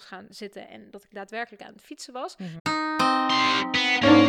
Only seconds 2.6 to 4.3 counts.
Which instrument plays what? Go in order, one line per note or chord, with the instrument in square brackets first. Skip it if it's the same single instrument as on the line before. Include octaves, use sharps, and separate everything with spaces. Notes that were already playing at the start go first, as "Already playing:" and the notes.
[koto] D#4
C4 D#5
[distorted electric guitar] G3 C6
B3
[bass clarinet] G#2 [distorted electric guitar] A#3 [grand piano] C#4 D4